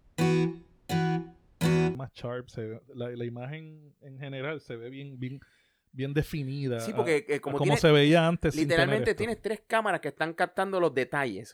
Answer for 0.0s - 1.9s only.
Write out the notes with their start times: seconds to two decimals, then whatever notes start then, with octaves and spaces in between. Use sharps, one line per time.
0.18 E3 B3 F#4
0.89 E3 B3 F#4
1.61 E2 E3 B3 F#4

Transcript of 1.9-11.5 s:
más sharp, se ve- la, la imagen en general se ve bien, bien, bien definida. Sí, a- porque eh, a como, tiene- se veía antes. literalmente tienes tres cámaras que están captando los detalles.